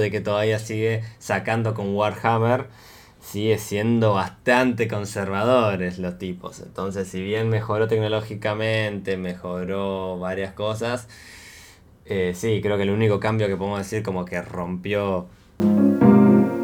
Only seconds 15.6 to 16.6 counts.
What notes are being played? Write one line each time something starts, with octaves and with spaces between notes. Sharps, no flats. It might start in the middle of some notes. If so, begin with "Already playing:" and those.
Already playing: G#2 F3
C#4
G#2 C3 A#3
F3